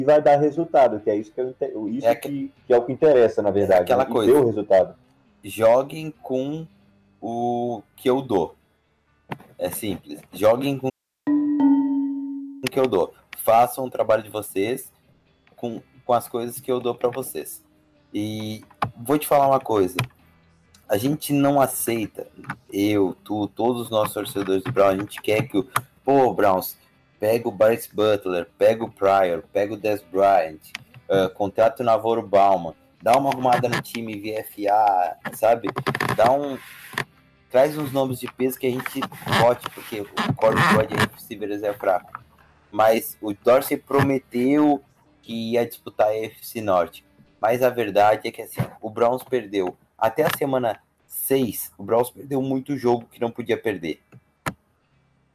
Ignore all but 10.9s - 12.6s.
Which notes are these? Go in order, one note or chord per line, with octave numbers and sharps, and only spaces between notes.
D4
C#4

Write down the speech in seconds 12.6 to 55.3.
o que eu dou. Façam o trabalho de vocês com, com as coisas que eu dou para vocês. E vou te falar uma coisa. A gente não aceita, eu, tu, todos os nossos torcedores do Brown, a gente quer que o. Pô, Browns, pega o Bryce Butler, pega o Pryor, pega o Des Bryant, ah, contrata o Navarro Bauman, dá uma arrumada no time VFA, sabe? Dá um. Traz uns nomes de peso que a gente bote, porque o corpo de receivers é fraco. Mas o Dorsey prometeu que ia disputar a FC Norte. Mas a verdade é que assim, o Browns perdeu. Até a semana 6, o Browns perdeu muito jogo que não podia perder.